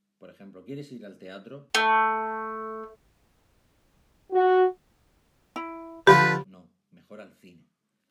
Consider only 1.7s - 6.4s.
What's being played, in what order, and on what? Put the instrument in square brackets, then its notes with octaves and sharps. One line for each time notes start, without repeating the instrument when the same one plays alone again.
[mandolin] A3
[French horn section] F#4
[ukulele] E4
[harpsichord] D3 F3 F4 [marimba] G4 [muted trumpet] B4 [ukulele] B5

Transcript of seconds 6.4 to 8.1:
No, mejor al cine.